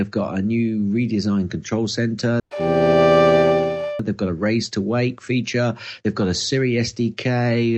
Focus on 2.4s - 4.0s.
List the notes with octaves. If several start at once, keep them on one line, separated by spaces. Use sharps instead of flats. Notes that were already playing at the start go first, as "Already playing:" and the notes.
E2 C3 G4 D5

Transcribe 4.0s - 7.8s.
They've got a raise to wake feature. They've got a Siri SDK.